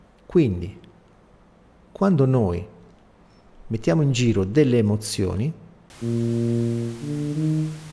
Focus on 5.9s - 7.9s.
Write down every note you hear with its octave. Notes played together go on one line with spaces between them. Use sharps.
A#2
D3
D#3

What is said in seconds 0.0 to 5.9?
Quindi quando noi mettiamo in giro delle emozioni,